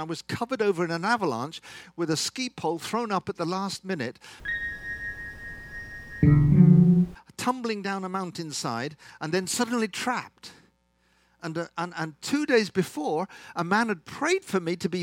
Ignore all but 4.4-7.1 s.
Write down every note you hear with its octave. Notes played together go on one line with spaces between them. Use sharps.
G#6 A#6
E1 E2 D3
F3 F#3